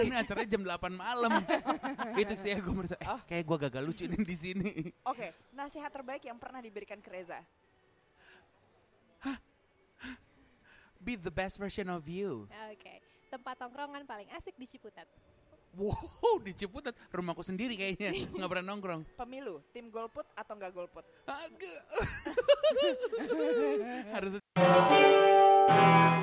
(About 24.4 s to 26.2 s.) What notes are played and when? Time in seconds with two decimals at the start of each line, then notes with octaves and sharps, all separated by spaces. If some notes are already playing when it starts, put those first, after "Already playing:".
24.56 A2 F3
24.89 D4 G4 A4
25.68 B2 E3 G#3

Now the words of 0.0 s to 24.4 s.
ini acaranya jam 8 malam. Itu sih ya gue merasa, eh kayak gue gagal lucu nih di sini. Oke, nasihat terbaik yang pernah diberikan ke Reza. Be the best version of you. Oke, tempat tongkrongan paling asik di Ciputat. Wow, di Ciputat, rumahku sendiri kayaknya, nggak pernah nongkrong. Pemilu, tim golput atau nggak golput? Agak. Harusnya